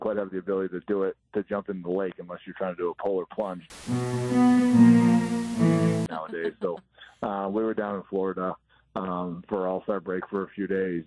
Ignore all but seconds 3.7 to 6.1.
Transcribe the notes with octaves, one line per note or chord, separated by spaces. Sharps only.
B2
B3
A#2 F3 A#3
A2 E3 A3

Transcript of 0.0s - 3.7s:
quite have the ability to do it to jump in the lake unless you're trying to do a polar plunge